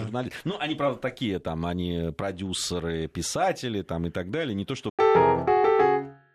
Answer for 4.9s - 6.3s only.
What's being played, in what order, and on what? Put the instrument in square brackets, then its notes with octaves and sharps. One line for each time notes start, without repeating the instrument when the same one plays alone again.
[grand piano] G4 A4
F2 C3 E3 G#4 A#4
F#4 G#4
G4 A4
C#3 F#4 G#4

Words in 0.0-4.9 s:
журналисты. Ну, они, правда, такие, там, они продюсеры, писатели, там, и так далее, не то, что